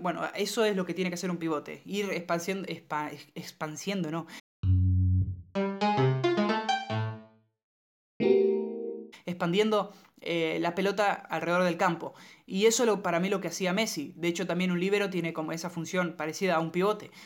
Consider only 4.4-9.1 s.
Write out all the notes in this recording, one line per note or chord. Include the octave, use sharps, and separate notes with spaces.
F#2
G3
G#3
C3
F4
G#3
A3
G5
A2
A3 B3 E4 F#4 G4 A#4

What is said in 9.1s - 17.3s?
expandiendo eh, la pelota alrededor del campo. Y eso lo, para mí lo que hacía Messi. De hecho, también un libero tiene como esa función parecida a un pivote,